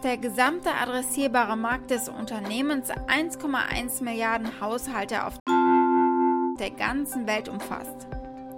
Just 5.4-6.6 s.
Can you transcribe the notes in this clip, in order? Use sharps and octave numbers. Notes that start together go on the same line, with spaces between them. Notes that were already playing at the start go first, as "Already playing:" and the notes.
C4 F4 A5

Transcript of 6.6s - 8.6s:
der ganzen Welt umfasst.